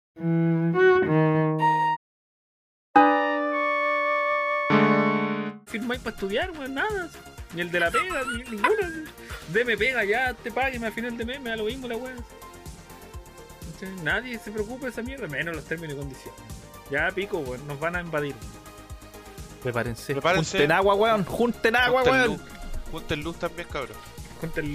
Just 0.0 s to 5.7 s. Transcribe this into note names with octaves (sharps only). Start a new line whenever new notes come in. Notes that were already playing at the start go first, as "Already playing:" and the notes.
E3
F#4
D#3
A#5
D4 B4 D5 A#5 D#6
C#6
D3 G#3 A3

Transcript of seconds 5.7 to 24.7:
firmáis para estudiar, weón, nada. Ni el de la pega, ni ninguno. Deme pega ya, te pague al final de mes, me da lo mismo la weá. ¿Cachai? Nadie se preocupa de esa mierda, menos los términos y condiciones. Ya pico, weón, nos van a invadir. Prepárense. Prepárense. Junten agua, weón. Junten agua, Junten weón. luz. Junten luz también, cabrón. Junten